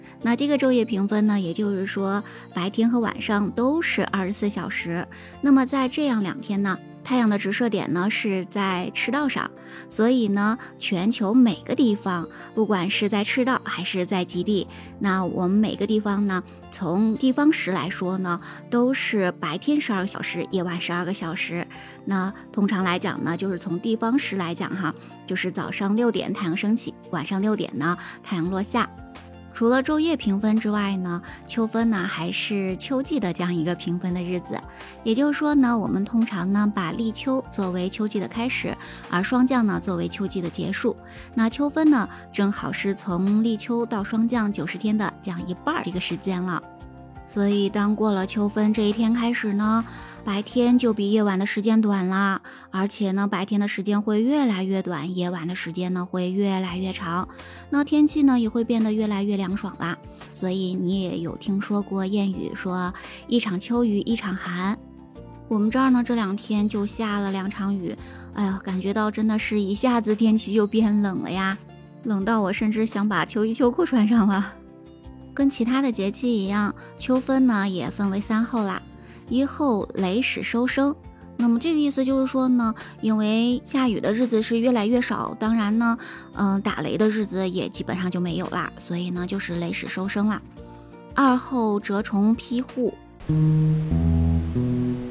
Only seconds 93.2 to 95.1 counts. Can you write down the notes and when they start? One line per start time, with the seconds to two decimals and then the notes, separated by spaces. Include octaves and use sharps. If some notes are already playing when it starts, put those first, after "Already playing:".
93.29 D#3
93.91 E2
94.55 B2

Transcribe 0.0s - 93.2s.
那这个昼夜平分呢，也就是说白天和晚上都是二十四小时。那么在这样两天呢？太阳的直射点呢是在赤道上，所以呢，全球每个地方，不管是在赤道还是在极地，那我们每个地方呢，从地方时来说呢，都是白天十二个小时，夜晚十二个小时。那通常来讲呢，就是从地方时来讲哈，就是早上六点太阳升起，晚上六点呢太阳落下。除了昼夜平分之外呢，秋分呢还是秋季的这样一个平分的日子。也就是说呢，我们通常呢把立秋作为秋季的开始，而霜降呢作为秋季的结束。那秋分呢，正好是从立秋到霜降九十天的这样一半儿这个时间了。所以当过了秋分这一天开始呢。白天就比夜晚的时间短了，而且呢，白天的时间会越来越短，夜晚的时间呢会越来越长。那天气呢也会变得越来越凉爽啦。所以你也有听说过谚语说“一场秋雨一场寒”。我们这儿呢这两天就下了两场雨，哎呀，感觉到真的是一下子天气就变冷了呀，冷到我甚至想把秋衣秋裤穿上了。跟其他的节气一样，秋分呢也分为三候啦。一后雷始收声，那么这个意思就是说呢，因为下雨的日子是越来越少，当然呢，嗯，打雷的日子也基本上就没有啦，所以呢，就是雷始收声啦。二后蛰虫披户，